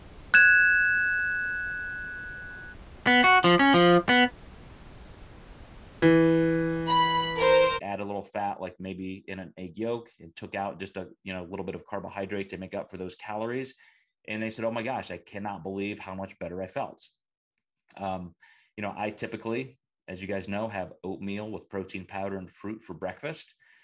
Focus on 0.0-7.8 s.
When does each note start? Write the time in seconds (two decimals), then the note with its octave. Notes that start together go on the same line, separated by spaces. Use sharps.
0.34 F#6 G#6 E7
3.07 B3
3.24 F#4
3.44 F3
3.59 C#4
3.74 F3
4.09 B3
6.02 E3
6.88 B5
7.38 A#4 C5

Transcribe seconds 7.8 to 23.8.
add a little fat like maybe in an egg yolk and took out just a you know a little bit of carbohydrate to make up for those calories. And they said oh my gosh i cannot believe how much better i felt. Um, you know i typically as you guys know have oatmeal with protein powder and fruit for breakfast.